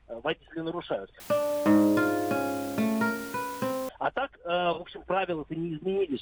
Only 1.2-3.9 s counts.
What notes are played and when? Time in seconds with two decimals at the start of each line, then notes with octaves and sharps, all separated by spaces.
1.30 D4
1.66 G#2
1.97 F4
2.31 C#4
2.78 A3
3.01 A#4
3.34 B4
3.62 C4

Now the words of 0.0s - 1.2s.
водители нарушают.